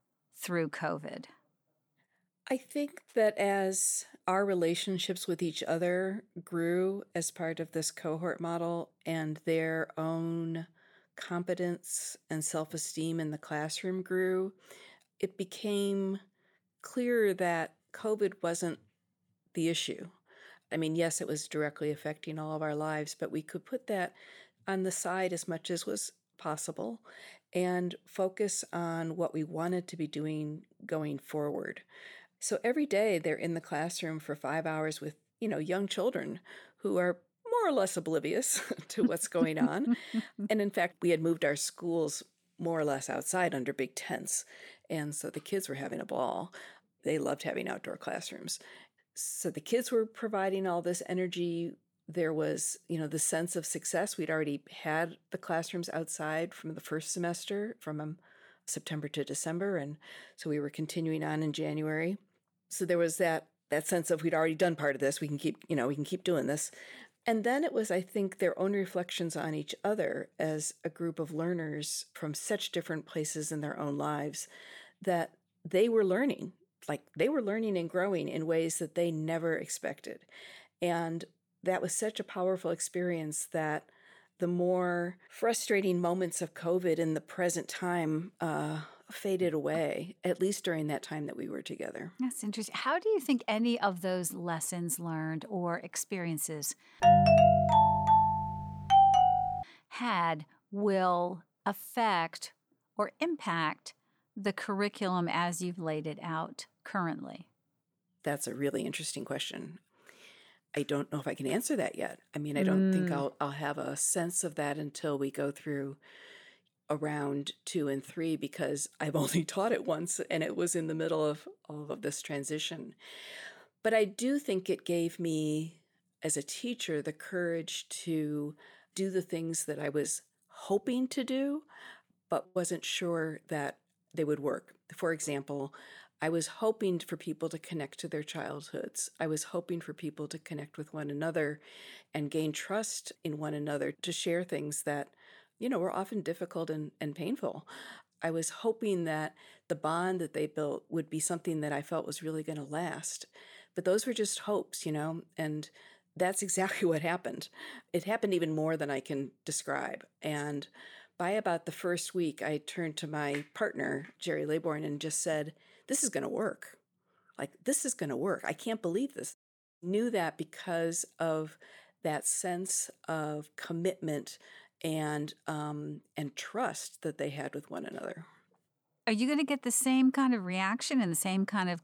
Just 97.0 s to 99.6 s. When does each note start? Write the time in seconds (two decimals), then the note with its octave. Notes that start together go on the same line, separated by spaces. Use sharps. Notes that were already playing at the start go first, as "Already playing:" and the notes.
97.02 F#2 D3 G3 F5
97.26 E5
97.38 F5
97.69 A#5
97.72 A5
98.07 A5
98.90 G5
99.14 F#5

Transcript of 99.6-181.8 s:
had will affect or impact the curriculum as you've laid it out currently? That's a really interesting question. I don't know if I can answer that yet. I mean, I don't mm. think I'll I'll have a sense of that until we go through around two and three because I've only taught it once and it was in the middle of all of this transition. But I do think it gave me, as a teacher, the courage to do the things that I was hoping to do, but wasn't sure that they would work. For example, I was hoping for people to connect to their childhoods. I was hoping for people to connect with one another and gain trust in one another to share things that you know, were often difficult and, and painful. I was hoping that the bond that they built would be something that I felt was really going to last. But those were just hopes, you know, and that's exactly what happened. It happened even more than I can describe. And by about the first week, I turned to my partner, Gerry Laybourne, and just said, This is going to work. Like, this is going to work. I can't believe this. Knew that because of that sense of commitment and um, and trust that they had with one another. Are you going to get the same kind of reaction and the same kind of